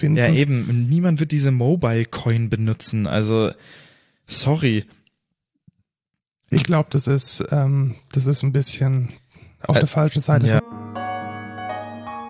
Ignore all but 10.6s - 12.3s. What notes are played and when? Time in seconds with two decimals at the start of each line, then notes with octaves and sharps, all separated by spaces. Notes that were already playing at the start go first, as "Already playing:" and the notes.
Already playing: A#3
10.71 G#2
10.95 A#3 C#5 F#5
11.21 G#2
11.45 G#2
11.58 F#5
11.69 A#3 D#5 G#5
11.94 A#3
12.07 G#5 C#6